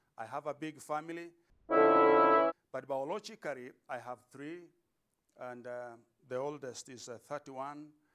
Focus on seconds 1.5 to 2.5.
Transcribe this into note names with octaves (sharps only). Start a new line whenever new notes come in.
F2 D3 C#4 E4
E3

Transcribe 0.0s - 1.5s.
I have a big family.